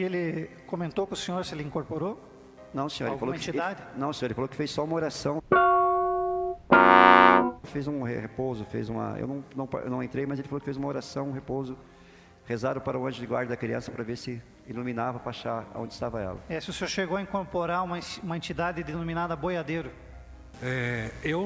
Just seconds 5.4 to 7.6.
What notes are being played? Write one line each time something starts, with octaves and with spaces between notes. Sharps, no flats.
F#4 F5
F#2 B3 F4 A#5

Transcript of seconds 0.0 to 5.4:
ele comentou com o senhor se ele incorporou? Não, senhor. Ele falou Alguma que, entidade? ele- não, senhor. Ele falou que fez só uma oração,